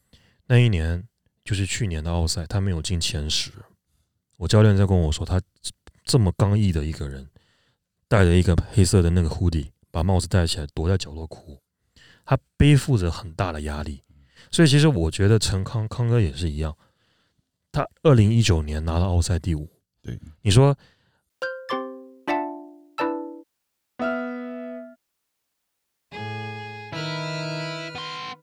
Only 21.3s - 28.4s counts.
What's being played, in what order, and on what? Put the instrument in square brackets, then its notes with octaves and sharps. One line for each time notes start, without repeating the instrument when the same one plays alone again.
[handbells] C5 F6 G6
C4 G4 C5 C6 D6 A6
D4 F4 D5 E5 F#5 A5
D4 E4 B4 D5 A5 E6
[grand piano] B3 E5 F6
[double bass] A2 [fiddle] G#4
[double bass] D#3 D#4 [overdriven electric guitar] E4 [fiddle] B4 F6
[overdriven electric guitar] B3 C6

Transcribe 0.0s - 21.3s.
那一年。就是去年的奥赛，他没有进前十。我教练在跟我说，他这么刚毅的一个人，戴着一个黑色的那个 hoodie，把帽子戴起来，躲在角落哭，他背负着很大的压力。所以，其实我觉得陈康康哥也是一样，他二零一九年拿了奥赛第五。对，你说